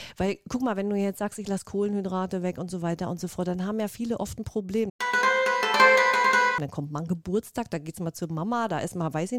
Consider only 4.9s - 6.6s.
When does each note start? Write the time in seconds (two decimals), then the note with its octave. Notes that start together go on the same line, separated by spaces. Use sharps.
5.00 B4
5.13 B4
5.23 C5
5.46 B4
5.63 A4
5.74 D5
5.80 C5
5.97 B4
6.14 B4
6.24 C5
6.33 B4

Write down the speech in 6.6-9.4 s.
Dann kommt man Geburtstag, da geht es mal zur Mama, da ist mal, weiß ich